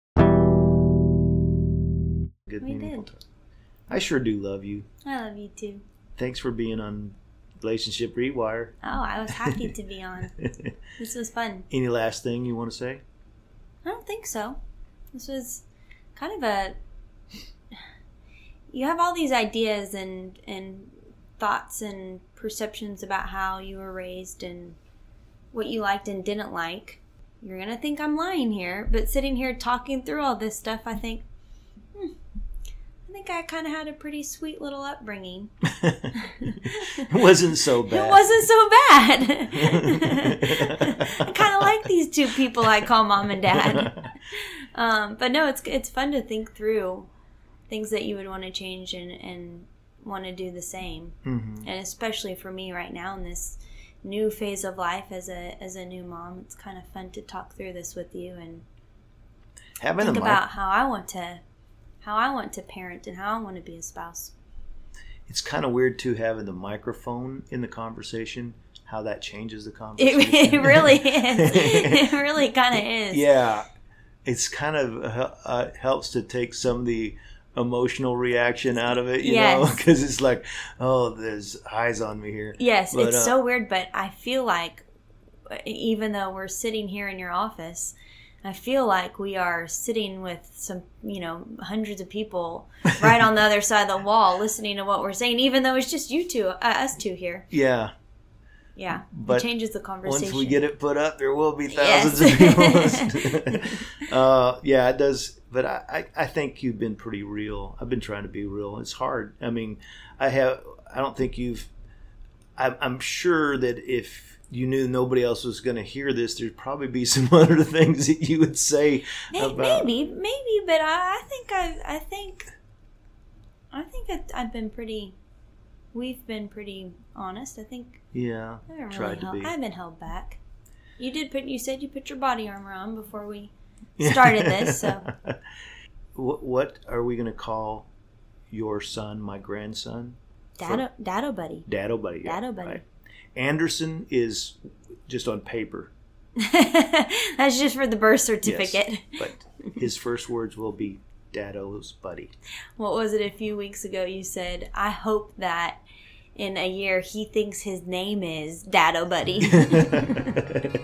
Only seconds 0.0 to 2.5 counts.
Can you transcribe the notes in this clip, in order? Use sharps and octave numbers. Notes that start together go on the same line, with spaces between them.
E1 B2 E3 G3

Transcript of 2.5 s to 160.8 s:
good We meaningful did. talk i sure do love you I love you too. thanks for being on relationship rewire Oh, I was happy to be on. This was fun. Any last thing you want to say? I don't think so. This was kind of a. You have all these ideas and and thoughts and perceptions about how you were raised and what you liked and didn't like. You're gonna think I'm lying here, but sitting here talking through all this stuff, I think, hmm, I think I kind of had a pretty sweet little upbringing. it wasn't so bad. It wasn't so bad. I kind of like these two people I call mom and dad. um, but no, it's it's fun to think through things that you would want to change and and want to do the same. Mm-hmm. And especially for me right now in this new phase of life as a as a new mom, it's kind of fun to talk through this with you and Having think about how I want to how I want to parent and how I want to be a spouse. it's kind of weird too having the microphone in the conversation. How that changes the It, conversation. it really is. It really kind of is. Yeah, it's kind of uh, helps to take some of the emotional reaction out of it, you know, because it's like, oh, there's eyes on me here. Yes, But, it's uh, so weird, but I feel like even though we're sitting here in your office, I feel like we are sitting with some, you know, hundreds of people right on the other side of the wall listening to what we're saying, even though it's just you two, uh, us two here. Yeah, Yeah, But it changes the conversation. once we get it put up, there will be Yes. thousands of people. uh, yeah, it does. But I, I, I think you've been pretty real. I've been trying to be real. It's hard. I mean, I have. I don't think you've. I'm, I'm sure that if you knew nobody else was going to hear this, there'd probably be some other things that you would say May- about. maybe, maybe, but I, I think I, I think, I think I, I've been pretty. We've been pretty honest. I think Yeah, I haven't tried really to held, be. I haven't held back. You did put. You said you put your body armor on before we started this. So what, what are we going to call your son, my grandson? Dado, Dado buddy. Dado buddy. yeah, Dado buddy. right. Anderson is just on paper, That's just for the birth certificate. but his first words will be Dado's buddy. What was it a few weeks ago? You said, "I hope that in a year he thinks his name is Dado buddy."